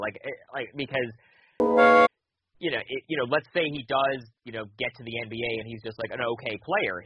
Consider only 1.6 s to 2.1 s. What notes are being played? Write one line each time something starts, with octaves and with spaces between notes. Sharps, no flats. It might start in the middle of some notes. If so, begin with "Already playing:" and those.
Already playing: A#3 D#4 G#4 B4
C#5 F5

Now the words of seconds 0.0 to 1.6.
Like eh, like because